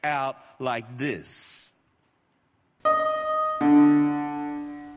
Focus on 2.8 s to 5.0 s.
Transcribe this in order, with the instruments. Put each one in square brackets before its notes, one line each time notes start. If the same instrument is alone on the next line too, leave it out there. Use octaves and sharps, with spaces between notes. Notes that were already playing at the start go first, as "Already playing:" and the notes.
[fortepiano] D#5
D3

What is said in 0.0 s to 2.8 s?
out like this.